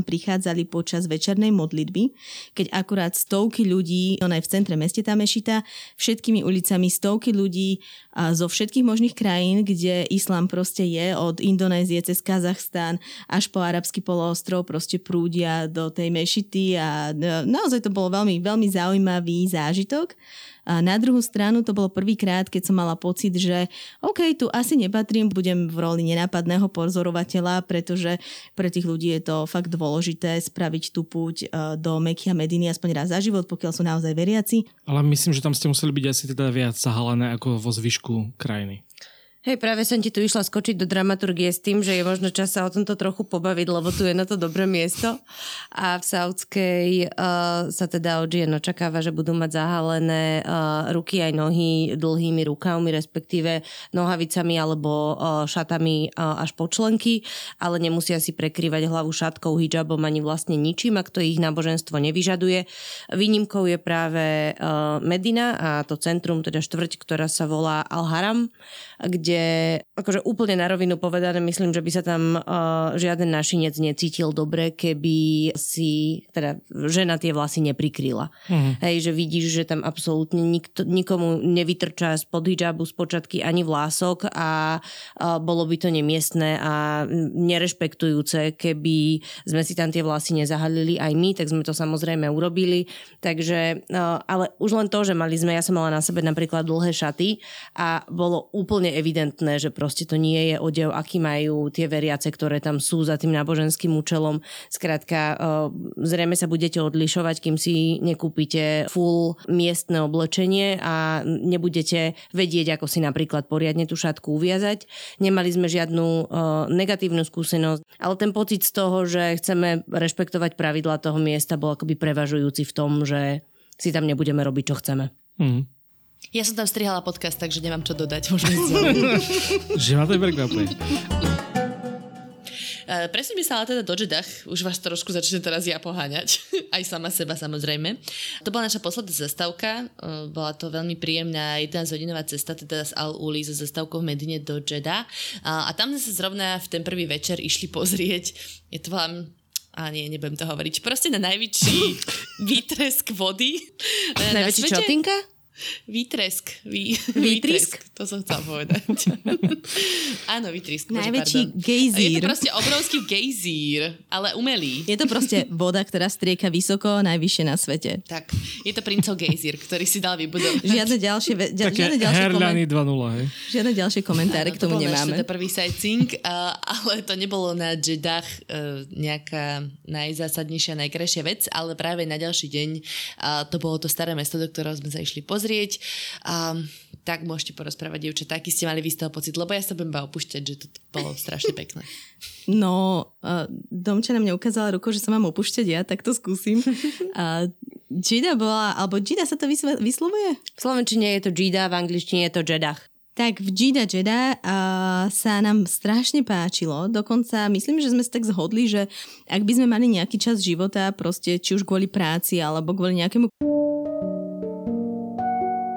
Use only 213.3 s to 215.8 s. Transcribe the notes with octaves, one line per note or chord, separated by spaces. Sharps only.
D4
D#5
F#3
A4
A#3
F#5
F#4